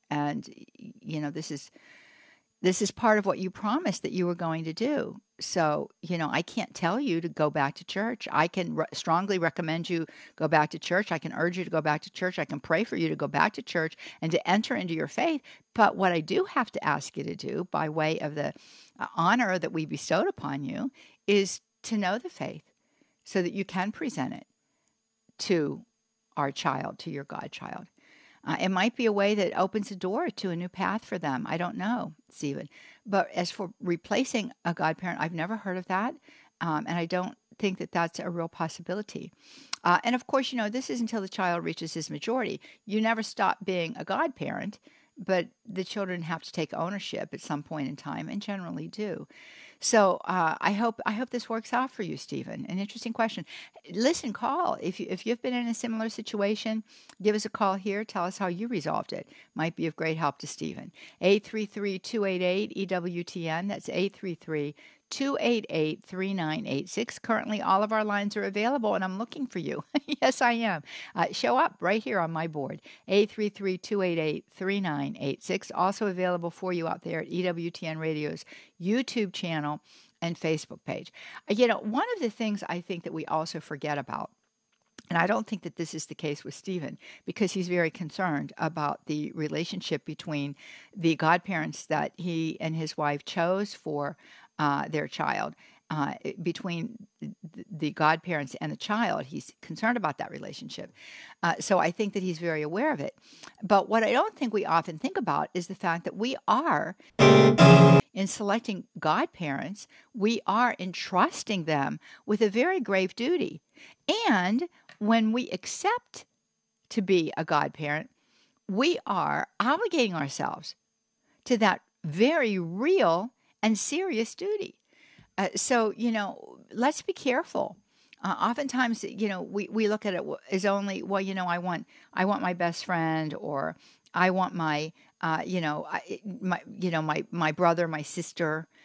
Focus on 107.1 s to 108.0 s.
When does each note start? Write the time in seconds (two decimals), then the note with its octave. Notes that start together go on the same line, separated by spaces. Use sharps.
107.19 C#2 A#2 A3 G4 C6 D6
107.58 A#1 C#3 E3 F3 E4 F4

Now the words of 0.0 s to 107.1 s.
And you know this is this is part of what you promised that you were going to do. So, you know, I can't tell you to go back to church. I can re- strongly recommend you go back to church. I can urge you to go back to church. I can pray for you to go back to church and to enter into your faith. But what I do have to ask you to do, by way of the uh, honor that we bestowed upon you, is to know the faith so that you can present it to our child, to your godchild. Uh, it might be a way that opens a door to a new path for them. I don't know, Stephen. But as for replacing a godparent, I've never heard of that. Um, and I don't think that that's a real possibility. Uh, and of course, you know, this is until the child reaches his majority. You never stop being a godparent but the children have to take ownership at some point in time and generally do. So uh, i hope i hope this works out for you stephen. An interesting question. Listen call. If, you, if you've been in a similar situation give us a call here. Tell us how you resolved it. Might be of great help to stephen. 833-288-ewtn that's 833 288 3986. Currently, all of our lines are available, and I'm looking for you. yes, I am. Uh, show up right here on my board, 833 288 3986. Also available for you out there at EWTN Radio's YouTube channel and Facebook page. Uh, you know, one of the things I think that we also forget about and I don't think that this is the case with Stephen because he's very concerned about the relationship between the godparents that he and his wife chose for uh, their child. Uh, between the godparents and the child, he's concerned about that relationship. Uh, so I think that he's very aware of it. But what I don't think we often think about is the fact that we are,